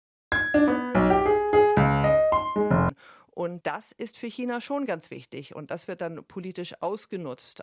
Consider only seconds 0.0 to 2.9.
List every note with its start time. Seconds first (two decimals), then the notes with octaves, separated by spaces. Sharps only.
0.32 G#6
0.54 D4
0.68 B3
0.95 B1
1.10 G4
1.26 G#4
1.53 G#4
1.77 C#2
2.04 D#5
2.32 C6
2.56 G#3
2.70 F1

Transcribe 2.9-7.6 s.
Mhm. Und das ist für China schon ganz wichtig. Und das wird dann politisch ausgenutzt.